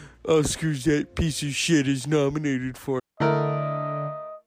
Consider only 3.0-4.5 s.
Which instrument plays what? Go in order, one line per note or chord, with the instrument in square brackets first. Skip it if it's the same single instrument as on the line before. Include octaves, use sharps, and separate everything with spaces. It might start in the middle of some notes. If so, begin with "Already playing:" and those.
[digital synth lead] D3 [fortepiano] A3 E4 A#4 [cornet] D#5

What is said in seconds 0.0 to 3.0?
Oscars that piece of shit is nominated for.